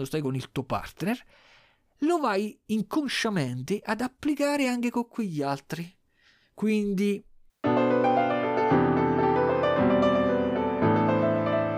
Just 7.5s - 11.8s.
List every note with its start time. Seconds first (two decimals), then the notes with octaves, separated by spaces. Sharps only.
7.64 B2 B3 D4 A4
7.77 C5
7.90 B4
8.04 G5
8.17 F5
8.30 D5
8.43 A4
8.57 A4
8.70 F2 C3 E3 B3 D4 G4
8.97 A4
9.18 A4
9.23 G4
9.36 B4
9.49 C5
9.63 D5
9.76 E2 B2 G3 C4
9.90 D5
10.02 D5
10.15 D5
10.29 B4
10.56 A4
10.82 A2 E3 B3 D4 A4
10.96 A4
11.08 C5
11.22 E5
11.35 E5
11.46 D5
11.52 E5